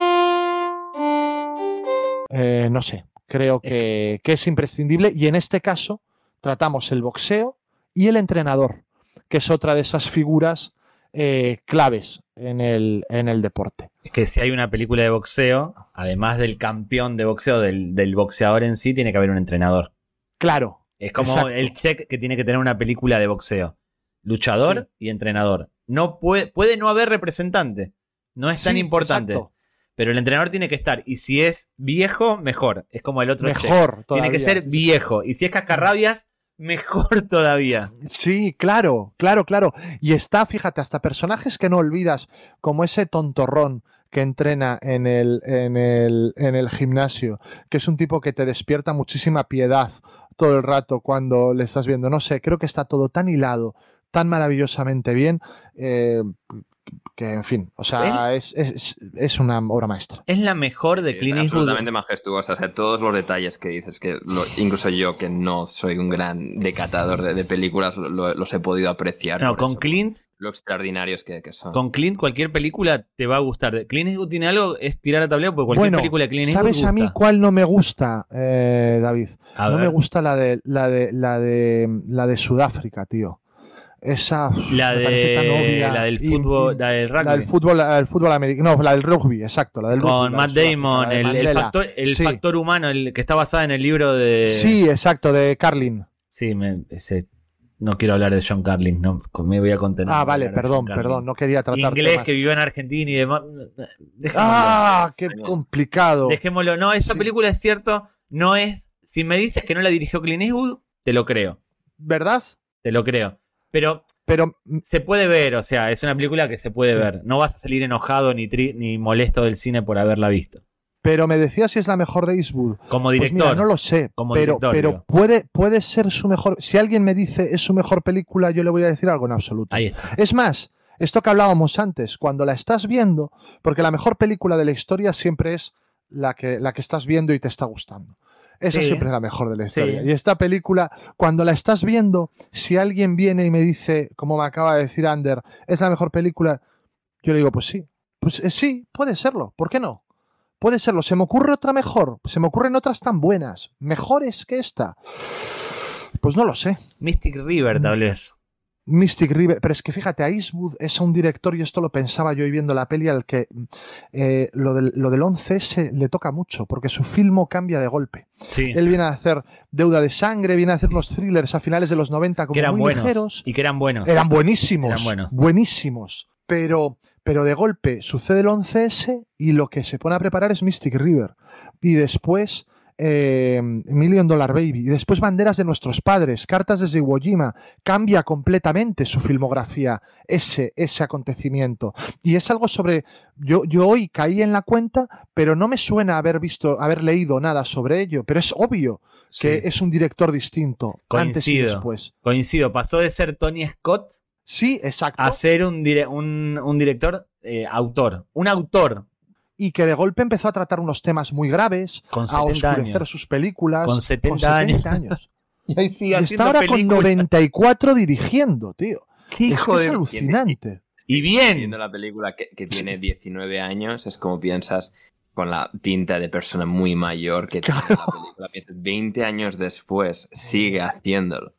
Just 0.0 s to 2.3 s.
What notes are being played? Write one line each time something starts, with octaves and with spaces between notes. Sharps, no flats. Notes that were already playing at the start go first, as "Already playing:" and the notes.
Already playing: F4
D4
G4
C5